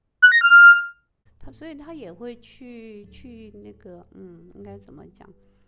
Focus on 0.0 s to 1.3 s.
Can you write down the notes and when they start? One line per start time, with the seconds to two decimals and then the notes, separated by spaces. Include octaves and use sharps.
0.22 F#6
0.32 A#6
0.41 F6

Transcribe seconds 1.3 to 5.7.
他所以他也会去去那个嗯，应该怎么讲？